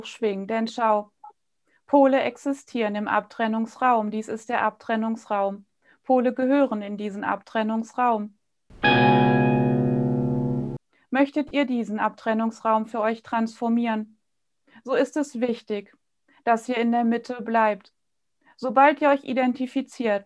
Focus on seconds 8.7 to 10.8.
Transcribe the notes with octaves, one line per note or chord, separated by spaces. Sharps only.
C#2 B2 G#5